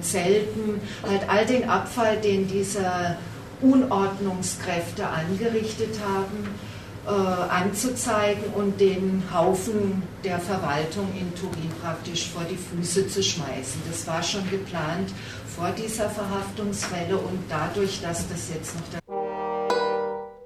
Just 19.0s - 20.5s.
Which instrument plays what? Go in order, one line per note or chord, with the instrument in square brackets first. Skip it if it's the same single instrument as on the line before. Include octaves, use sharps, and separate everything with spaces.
[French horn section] D#2 G3 G4 [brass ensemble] A#4
[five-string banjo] B4